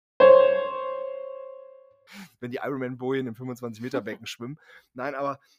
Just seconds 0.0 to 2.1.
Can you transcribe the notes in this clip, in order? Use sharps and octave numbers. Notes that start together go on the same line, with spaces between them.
C5 C#5